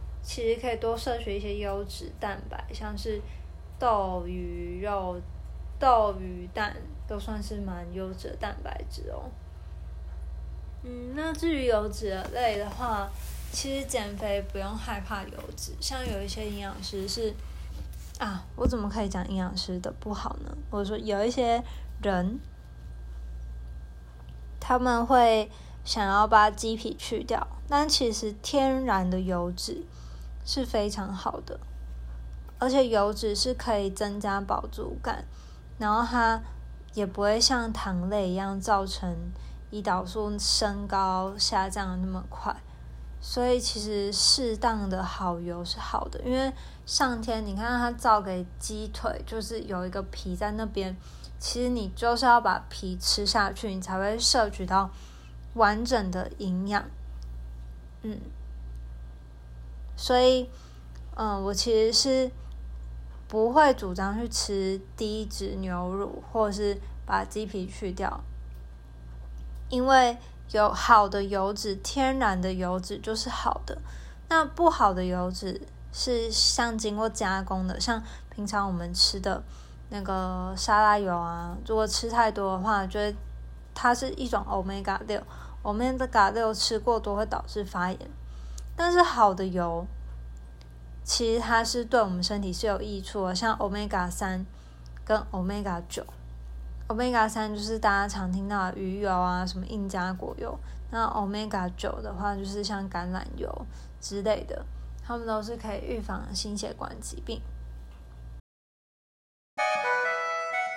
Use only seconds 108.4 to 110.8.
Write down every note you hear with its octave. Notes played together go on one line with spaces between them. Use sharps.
D5 D#5 F#5 G#5
B4
E5
F#5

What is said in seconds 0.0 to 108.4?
其实可以多摄取一些优质蛋白，像是豆、鱼肉、豆、鱼、蛋，都算是蛮优质的蛋白质哦。嗯，那至于油脂类的话，其实减肥不用害怕油脂。像有一些营养师是啊，我怎么可以讲营养师的不好呢？或者说有一些人他们会想要把鸡皮去掉，但其实天然的油脂是非常好的，而且油脂是可以增加饱足感，然后它也不会像糖类一样造成。胰岛素升高下降那么快，所以其实适当的好油是好的。因为上天你看它造给鸡腿，就是有一个皮在那边，其实你就是要把皮吃下去，你才会摄取到完整的营养。嗯，所以嗯，我其实是不会主张去吃低脂牛乳，或是把鸡皮去掉。因为有好的油脂，天然的油脂就是好的。那不好的油脂是像经过加工的，像平常我们吃的那个沙拉油啊，如果吃太多的话，就会它是一种欧米伽六，欧米伽六吃过多会导致发炎。但是好的油，其实它是对我们身体是有益处的，像欧米伽三跟欧米伽九。Omega 三就是大家常听到的鱼油啊，什么印加果油。那 Omega 九的话，就是像橄榄油 之类的，它们都是可以预防心血管疾病。